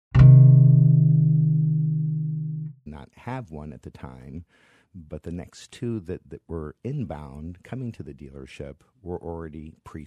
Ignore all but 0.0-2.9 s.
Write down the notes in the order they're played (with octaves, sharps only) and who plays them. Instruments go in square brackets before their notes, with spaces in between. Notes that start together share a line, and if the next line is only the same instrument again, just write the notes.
[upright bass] C3 D#3